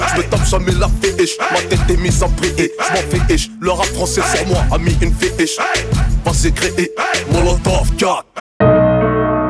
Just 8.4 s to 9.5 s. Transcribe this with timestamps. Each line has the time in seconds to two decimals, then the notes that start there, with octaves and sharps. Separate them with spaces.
8.60 B1 D#5
9.01 A3